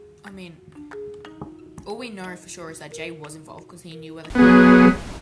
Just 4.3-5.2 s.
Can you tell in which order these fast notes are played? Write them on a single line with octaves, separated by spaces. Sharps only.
B3 G#4 F#3